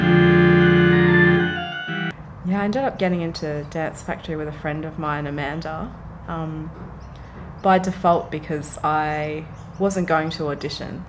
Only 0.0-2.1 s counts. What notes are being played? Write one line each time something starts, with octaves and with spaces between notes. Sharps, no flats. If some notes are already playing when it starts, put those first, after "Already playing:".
Already playing: F2 D3 F3 G#3 G5
F#5
F#5
A#5
A5
G5
F#5
F5
F#5
E3 G3